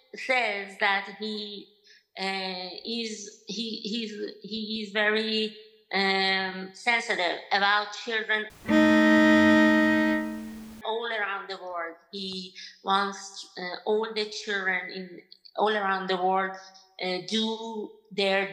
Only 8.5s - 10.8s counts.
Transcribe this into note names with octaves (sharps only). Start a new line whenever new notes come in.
A3 D#4